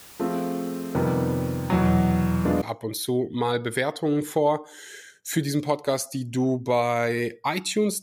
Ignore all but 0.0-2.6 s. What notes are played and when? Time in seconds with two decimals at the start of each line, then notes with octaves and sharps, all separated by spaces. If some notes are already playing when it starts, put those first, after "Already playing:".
0.19 F3 A3 C4 F4 G#4
0.95 F2 C3 D#3 G3 B3
1.70 E2 B2 F#3
2.45 G#3 B3 D4 F4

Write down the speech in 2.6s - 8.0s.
ja ab und zu mal Bewertungen vor für diesen Podcast, die du bei iTunes